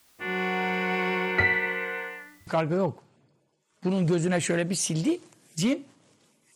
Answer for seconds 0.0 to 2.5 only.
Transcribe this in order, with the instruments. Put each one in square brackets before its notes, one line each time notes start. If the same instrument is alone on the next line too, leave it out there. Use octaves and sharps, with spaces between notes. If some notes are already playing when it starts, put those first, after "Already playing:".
[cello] F#3 F#4 [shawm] D4 [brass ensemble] A#4 C5 F#5
[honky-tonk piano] B6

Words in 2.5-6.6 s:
karga yok. Bunun gözüne şöyle bir sildi. Cin